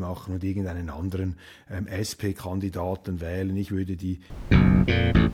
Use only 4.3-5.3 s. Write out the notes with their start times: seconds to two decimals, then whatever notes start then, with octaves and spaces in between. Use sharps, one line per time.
4.51 F#1 B1 F#2
4.88 F2 A#2
5.14 A1 F2